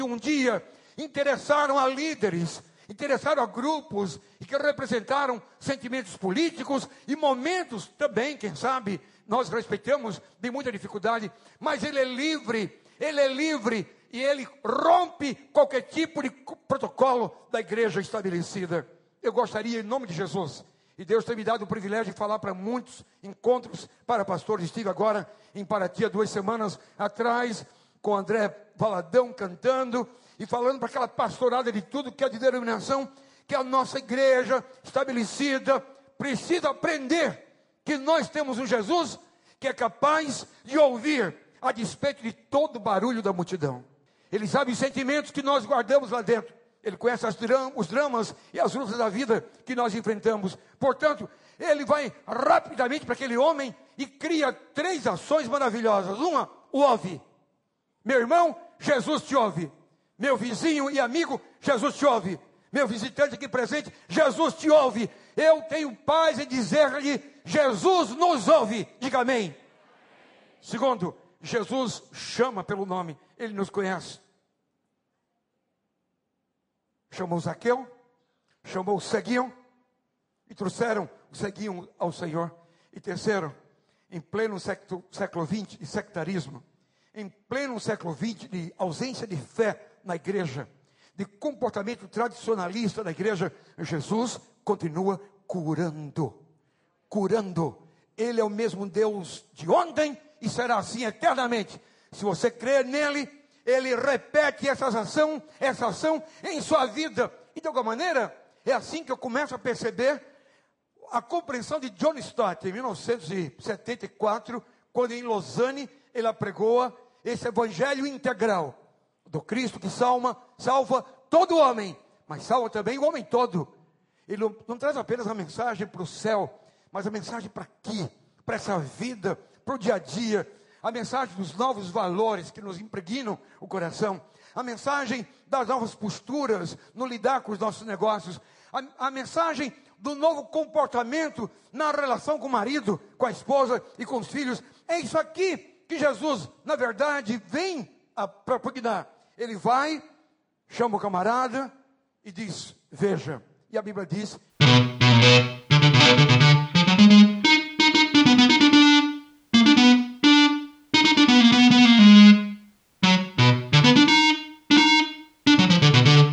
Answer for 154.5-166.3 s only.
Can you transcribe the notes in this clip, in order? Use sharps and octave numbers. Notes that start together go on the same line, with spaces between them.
D3
B2
B2
A#2
B2
D3
D3
B2
D3
B2
D3
B2
D3
F3
F#3
G#3
G#3
D#4
D#4
D#4
D4
B3
B3
D#4
D4
D4
A#3
D4
B3
D4
D#4
D#4
D4
B3
A#3
B3
B3
A#3
G#3
F#3
B2
D3
B3
D4
D#4
D4
D#4
D4
F#3
F3
D3
B2
D3